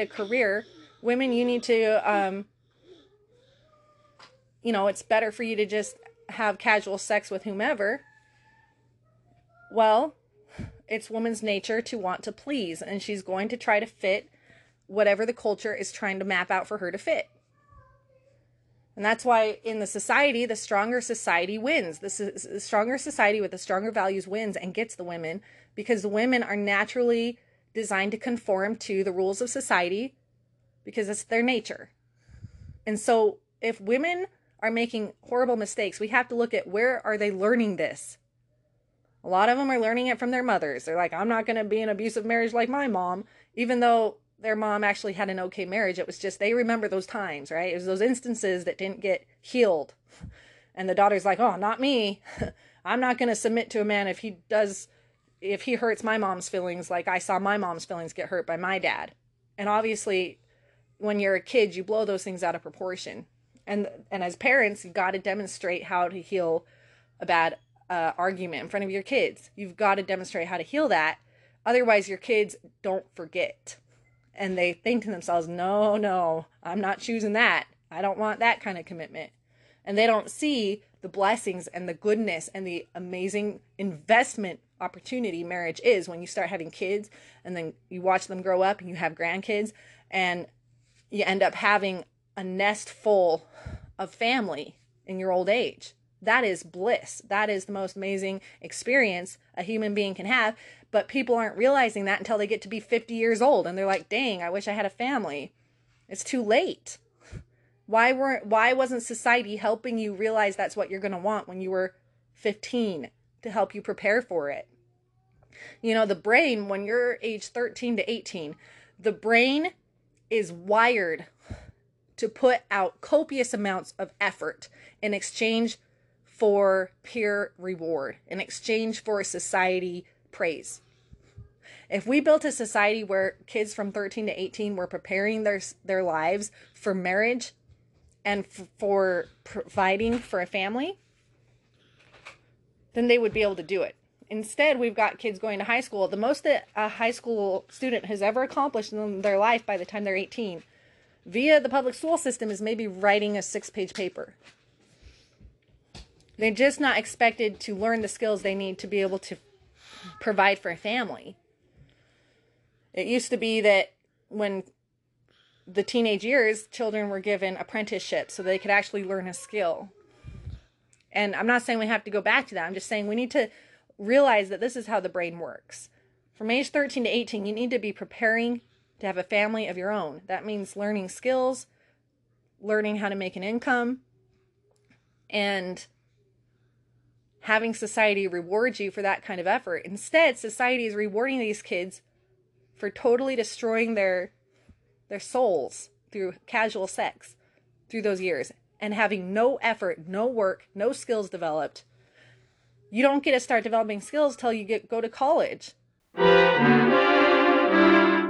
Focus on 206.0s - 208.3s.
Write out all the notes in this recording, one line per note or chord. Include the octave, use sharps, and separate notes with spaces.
F3 G4 B4 A#5 B5
D3 A#3 B3 F#4
C#4 D4 F4 G4 C5 D5
G3 D4 E4 F4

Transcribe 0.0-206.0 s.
a career, women you need to um you know, it's better for you to just have casual sex with whomever. Well, it's woman's nature to want to please, and she's going to try to fit whatever the culture is trying to map out for her to fit. And that's why in the society, the stronger society wins. The, the stronger society with the stronger values wins and gets the women because the women are naturally designed to conform to the rules of society because it's their nature. And so if women are making horrible mistakes, we have to look at where are they learning this? A lot of them are learning it from their mothers. They're like, I'm not going to be in abusive marriage like my mom, even though their mom actually had an okay marriage. It was just they remember those times, right? It was those instances that didn't get healed. And the daughter's like, "Oh, not me. I'm not going to submit to a man if he does if he hurts my mom's feelings like I saw my mom's feelings get hurt by my dad." And obviously, when you're a kid, you blow those things out of proportion. And and as parents, you've got to demonstrate how to heal a bad uh, argument in front of your kids. You've got to demonstrate how to heal that. Otherwise, your kids don't forget. And they think to themselves, no, no, I'm not choosing that. I don't want that kind of commitment. And they don't see the blessings and the goodness and the amazing investment opportunity marriage is when you start having kids and then you watch them grow up and you have grandkids and you end up having a nest full of family in your old age that is bliss. That is the most amazing experience a human being can have. But people aren't realizing that until they get to be 50 years old and they're like, dang, I wish I had a family. It's too late. Why weren't why wasn't society helping you realize that's what you're gonna want when you were 15 to help you prepare for it? You know, the brain, when you're age 13 to 18, the brain is wired to put out copious amounts of effort in exchange for peer reward in exchange for society praise. If we built a society where kids from 13 to 18 were preparing their their lives for marriage and f- for providing for a family, then they would be able to do it. Instead, we've got kids going to high school. The most that a high school student has ever accomplished in their life by the time they're 18 via the public school system is maybe writing a six page paper. They're just not expected to learn the skills they need to be able to provide for a family. It used to be that when the teenage years, children were given apprenticeships so they could actually learn a skill. And I'm not saying we have to go back to that. I'm just saying we need to realize that this is how the brain works. From age 13 to 18, you need to be preparing to have a family of your own. That means learning skills, learning how to make an income, and having society reward you for that kind of effort. Instead, society is rewarding these kids for totally destroying their their souls through casual sex through those years and having no effort, no work, no skills developed. You don't get to start developing skills till you get go to college.